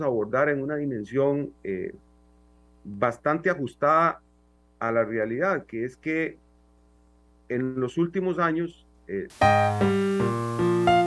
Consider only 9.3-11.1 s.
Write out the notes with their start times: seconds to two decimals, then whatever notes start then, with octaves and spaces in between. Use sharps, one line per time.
9.41 G#2 D#5 G5
9.81 G3
10.20 A#2
10.59 F3
10.87 F5